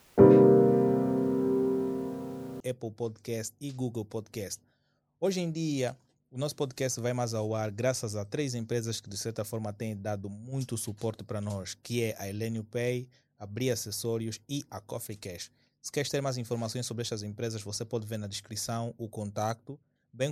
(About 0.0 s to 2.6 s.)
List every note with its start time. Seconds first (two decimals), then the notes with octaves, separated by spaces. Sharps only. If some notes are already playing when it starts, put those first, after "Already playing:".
0.18 C3 D#3 G3 A#3 B4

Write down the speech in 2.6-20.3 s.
Apple Podcast e Google Podcast. Hoje em dia, o nosso podcast vai mais ao ar graças a três empresas que, de certa forma, têm dado muito suporte para nós, que é a Elenio Pay, a Bri Acessórios e a Coffee Cash. Se queres ter mais informações sobre estas empresas, você pode ver na descrição o contato, bem